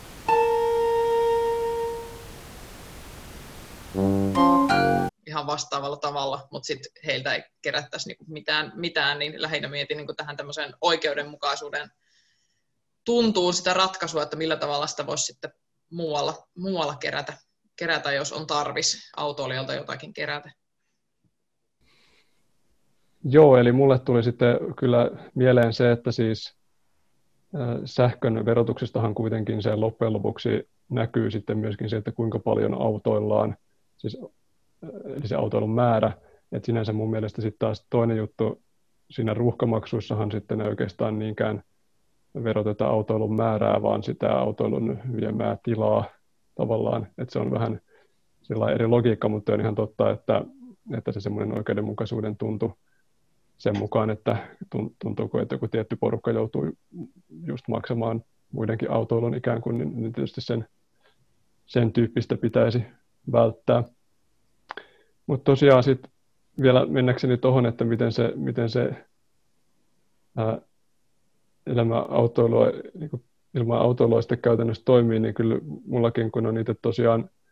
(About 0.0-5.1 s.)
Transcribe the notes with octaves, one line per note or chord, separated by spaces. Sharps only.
A#4 A5
G2
F3 C#4 C6
F#1 A#3 G5 F6 F#6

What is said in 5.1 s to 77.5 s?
ihan vastaavalla tavalla, mutta sitten heiltä ei kerättäisi niin mitään, mitään, niin lähinnä mietin niin tähän tämmöiseen oikeudenmukaisuuden tuntuu sitä ratkaisua, että millä tavalla sitä voisi sitten muualla, muualla kerätä, kerätä, jos on tarvis autoilijalta jotakin kerätä. Joo, eli mulle tuli sitten kyllä mieleen se, että siis sähkön verotuksestahan kuitenkin se loppujen lopuksi näkyy sitten myöskin se, että kuinka paljon autoillaan, siis eli se autoilun määrä, että sinänsä mun mielestä sitten taas toinen juttu siinä ruuhkamaksuissahan sitten ei oikeastaan niinkään veroteta autoilun määrää, vaan sitä autoilun viemää tilaa tavallaan, että se on vähän sillä eri logiikka, mutta on ihan totta, että, että se semmoinen oikeudenmukaisuuden tuntu sen mukaan, että tuntuuko, että joku tietty porukka joutuu just maksamaan muidenkin autoilun ikään kuin, niin, niin tietysti sen, sen tyyppistä pitäisi välttää. Mutta tosiaan sitten vielä mennäkseni tuohon, että miten se, miten se ää, elämä autoilua, niin kuin ilman autoilua sitten käytännössä toimii, niin kyllä mullakin kun on niitä tosiaan,